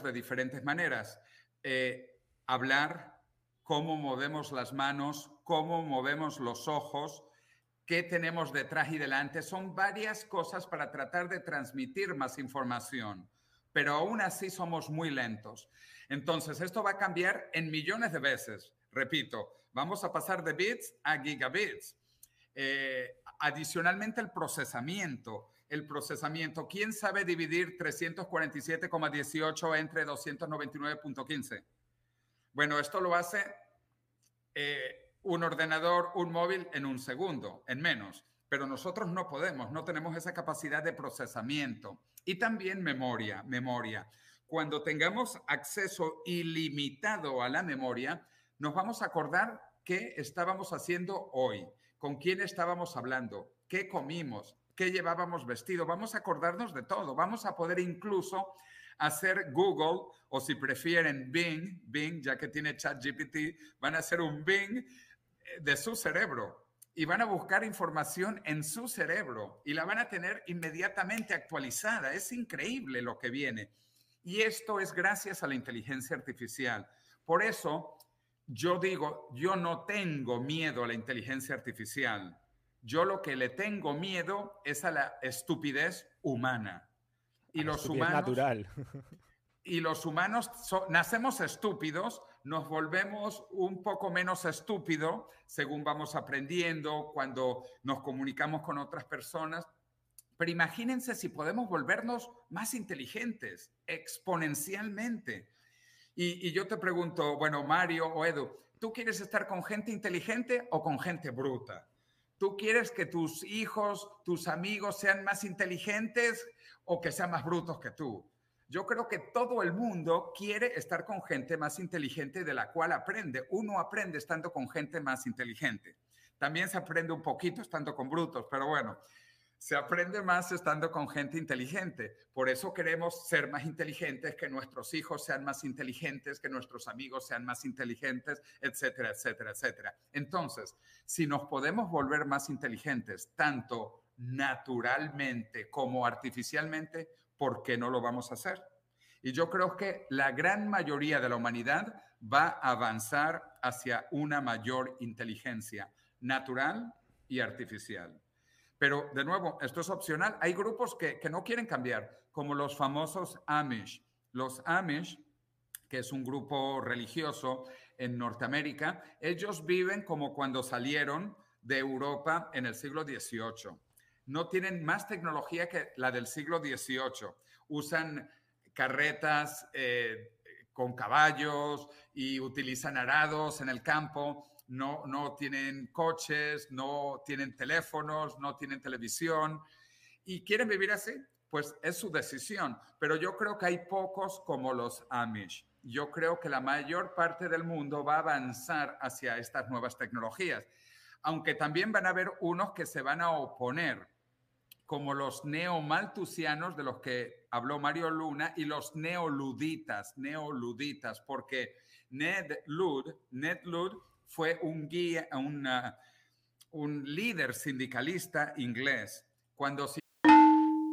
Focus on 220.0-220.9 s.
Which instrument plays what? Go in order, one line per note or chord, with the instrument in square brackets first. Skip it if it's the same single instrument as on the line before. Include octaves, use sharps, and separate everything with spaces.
[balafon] D#4 A5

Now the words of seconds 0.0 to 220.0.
de diferentes maneras. Eh, hablar, cómo movemos las manos, cómo movemos los ojos, qué tenemos detrás y delante. Son varias cosas para tratar de transmitir más información, pero aún así somos muy lentos. Entonces, esto va a cambiar en millones de veces. Repito, vamos a pasar de bits a gigabits. Eh, adicionalmente, el procesamiento. El procesamiento. ¿Quién sabe dividir 347,18 entre 299.15? Bueno, esto lo hace eh, un ordenador, un móvil en un segundo, en menos. Pero nosotros no podemos, no tenemos esa capacidad de procesamiento. Y también memoria, memoria. Cuando tengamos acceso ilimitado a la memoria, nos vamos a acordar qué estábamos haciendo hoy, con quién estábamos hablando, qué comimos, qué llevábamos vestido. Vamos a acordarnos de todo. Vamos a poder incluso hacer Google o si prefieren Bing, Bing, ya que tiene ChatGPT, van a hacer un Bing de su cerebro y van a buscar información en su cerebro y la van a tener inmediatamente actualizada. Es increíble lo que viene. Y esto es gracias a la inteligencia artificial. Por eso yo digo, yo no tengo miedo a la inteligencia artificial. Yo lo que le tengo miedo es a la estupidez humana. Y los humanos natural. y los humanos nacemos estúpidos, nos volvemos un poco menos estúpidos según vamos aprendiendo, cuando nos comunicamos con otras personas. Pero imagínense si podemos volvernos más inteligentes exponencialmente. Y, y yo te pregunto, bueno, Mario o Edu, ¿tú quieres estar con gente inteligente o con gente bruta? ¿Tú quieres que tus hijos, tus amigos sean más inteligentes o que sean más brutos que tú? Yo creo que todo el mundo quiere estar con gente más inteligente de la cual aprende. Uno aprende estando con gente más inteligente. También se aprende un poquito estando con brutos, pero bueno, se aprende más estando con gente inteligente. Por eso queremos ser más inteligentes, que nuestros hijos sean más inteligentes, que nuestros amigos sean más inteligentes, etcétera, etcétera, etcétera. Entonces, si nos podemos volver más inteligentes, tanto naturalmente como artificialmente, ¿por qué no lo vamos a hacer? Y yo creo que la gran mayoría de la humanidad va a avanzar hacia una mayor inteligencia natural y artificial. Pero de nuevo, esto es opcional. Hay grupos que, no quieren cambiar, como los famosos Amish. Los Amish, que es un grupo religioso en Norteamérica, ellos viven como cuando salieron de Europa en el siglo XVIII no tienen más tecnología que la del siglo XVIII. Usan carretas eh, con caballos y utilizan arados en el campo, no, no tienen coches, no tienen teléfonos, no tienen televisión y quieren vivir así, pues es su decisión. Pero yo creo que hay pocos como los Amish. Yo creo que la mayor parte del mundo va a avanzar hacia estas nuevas tecnologías, aunque también van a haber unos que se van a oponer como los neomaltusianos de los que habló Mario Luna y los neoluditas, neoluditas, porque Ned Lud, Ned Lud fue un guía, un líder sindicalista inglés cuando se